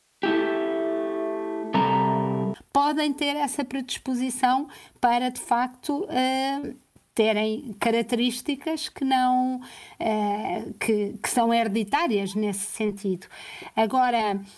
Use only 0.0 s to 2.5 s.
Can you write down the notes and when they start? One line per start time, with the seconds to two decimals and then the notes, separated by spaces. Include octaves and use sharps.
0.23 A3 E4 G4
1.74 C3 G3 A4 A#4 A#5